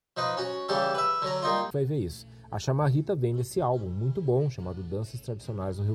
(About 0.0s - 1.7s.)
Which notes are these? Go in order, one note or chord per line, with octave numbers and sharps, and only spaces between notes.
F3 D#4 B4
C#4 F#4
C#3 E3 G3 G4 A4
B4 E5
D3 F#3 A#5
G3 A#3 D#4 F4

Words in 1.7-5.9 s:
vai ver isso. A Chamarrita vem desse álbum muito bom, chamado Danças Tradicionais do Rio